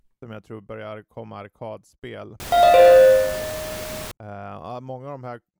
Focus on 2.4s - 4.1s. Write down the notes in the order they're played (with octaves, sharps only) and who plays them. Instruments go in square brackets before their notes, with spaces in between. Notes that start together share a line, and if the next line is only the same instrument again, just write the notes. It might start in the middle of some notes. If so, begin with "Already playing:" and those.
[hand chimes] F5
D#5
C5
D#5